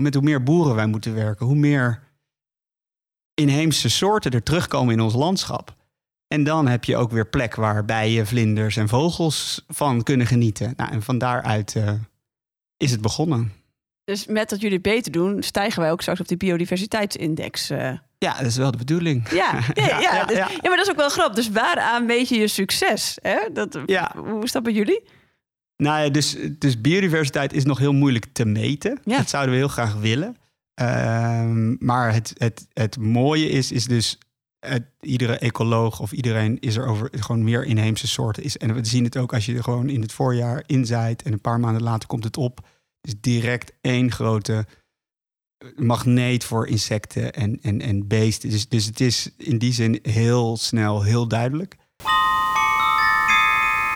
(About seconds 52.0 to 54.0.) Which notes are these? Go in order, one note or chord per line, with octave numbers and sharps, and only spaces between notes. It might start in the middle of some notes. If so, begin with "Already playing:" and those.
A5 C6 D#6 A#6 F#7
A5 D6 C#7
D#6 E6
A6 A#6
D#6 G#6 C7 C#7 D#7
D#7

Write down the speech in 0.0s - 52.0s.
met hoe meer boeren wij moeten werken... hoe meer inheemse soorten er terugkomen in ons landschap... En dan heb je ook weer plek waar bijen, vlinders en vogels van kunnen genieten. Nou, en van daaruit eh, is het begonnen. Dus met dat jullie beter doen, stijgen wij ook straks op die biodiversiteitsindex. eh. Ja, dat is wel de bedoeling. Ja, ja, ja, ja, dus- ja. ja, maar dat is ook wel grappig. Dus waaraan meet je je succes? Hè? Dat. Hoe is dat bij jullie? Nou ja, dus, dus biodiversiteit is nog heel moeilijk te meten. Ja. Dat zouden we heel graag willen. Ehm, maar het, het, het mooie is, is dus... Het, iedere ecoloog of iedereen is er over gewoon meer inheemse soorten. Is, en we zien het ook als je er gewoon in het voorjaar inzaait... en een paar maanden later komt het op. is direct één grote magneet voor insecten en, en, en beesten. Dus, dus het is in die zin heel snel, heel duidelijk